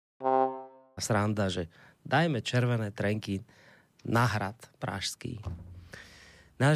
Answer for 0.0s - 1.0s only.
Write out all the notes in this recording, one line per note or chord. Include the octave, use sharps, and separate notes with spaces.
C3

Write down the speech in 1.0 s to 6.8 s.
sranda, že dajme červené trenky na hrad pražský. No